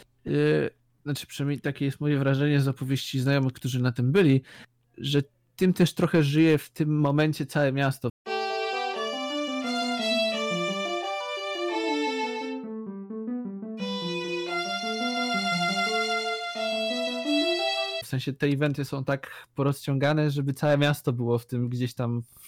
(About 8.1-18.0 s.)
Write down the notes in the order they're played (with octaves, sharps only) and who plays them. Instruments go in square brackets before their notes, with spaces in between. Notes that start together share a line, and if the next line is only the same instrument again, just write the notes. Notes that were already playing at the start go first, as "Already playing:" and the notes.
[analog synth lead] A3 [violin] G4
[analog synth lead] A3
B3
[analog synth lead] A3 [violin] D5
[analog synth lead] C4
D4
C4
[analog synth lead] B3 [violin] F5
[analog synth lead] B3
[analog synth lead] A3 [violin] E5
[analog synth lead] B3
A3
[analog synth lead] A3 [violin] D5
[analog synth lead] F3
G3
F4
[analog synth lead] G4 [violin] D5
[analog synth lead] B4
G4
F4
[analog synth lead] E4 [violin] A4
[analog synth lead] E4
D4
C4
B3
C4
A3
G3
A3
B3
G3
A3
[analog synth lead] G3 [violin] B4
[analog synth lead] F3
F3
[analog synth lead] F3 [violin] F5
[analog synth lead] G3
A3
B3
B3
G3
F3
G3
A3
[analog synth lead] A3 [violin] E5
[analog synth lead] A3
B3
B3
[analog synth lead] D4 [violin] E5
[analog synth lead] F4
G4
G4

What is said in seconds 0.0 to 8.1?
yy, znaczy przynajmniej takie jest moje wrażenie z opowieści znajomych, którzy na tym byli, że tym też trochę żyje w tym momencie całe miasto.